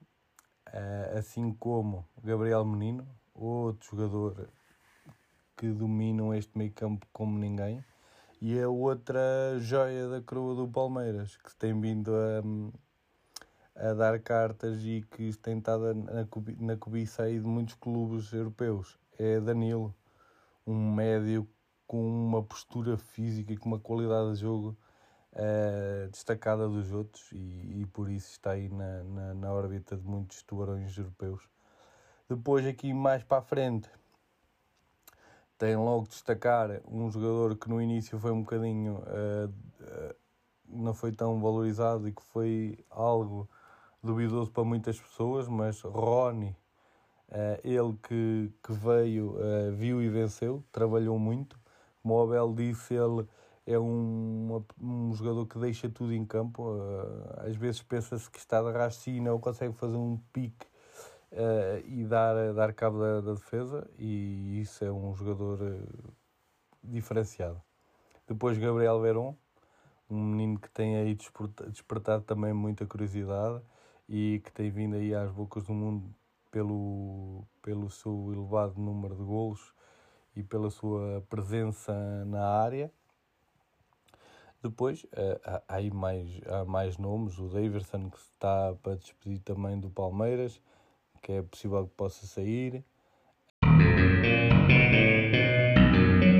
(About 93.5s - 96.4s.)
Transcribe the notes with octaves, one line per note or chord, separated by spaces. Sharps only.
D#1
F2
F#2
A#2
F#1
B2
A2
B2
B1
F#2
F#3